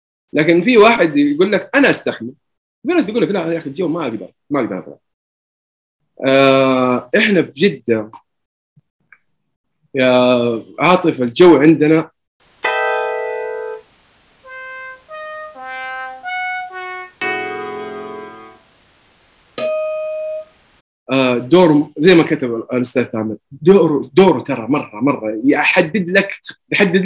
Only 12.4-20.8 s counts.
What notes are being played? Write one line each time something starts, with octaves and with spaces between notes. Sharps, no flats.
A4 B4 D#5 E5 G5
C5
D#5
C4
F#5
F#4
F1 A2 F#4 G#4
D#5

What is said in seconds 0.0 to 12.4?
لكن في واحد يقول لك أنا أستحمل. في ناس يقول لك لا يا أخي الجو ما أقدر ما أقدر أطلع. آه إحنا في جدة يا عاطف الجو عندنا